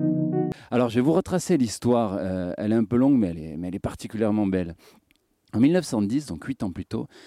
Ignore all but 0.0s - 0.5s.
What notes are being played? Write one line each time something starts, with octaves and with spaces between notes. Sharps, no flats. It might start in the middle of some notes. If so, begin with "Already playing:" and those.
Already playing: D3 F3 B3 D#4
F#4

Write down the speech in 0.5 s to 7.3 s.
Alors je vais vous retracer l'histoire, euh, elle est un peu longue mais elle est particulièrement belle. En 1910, donc huit ans plus tôt,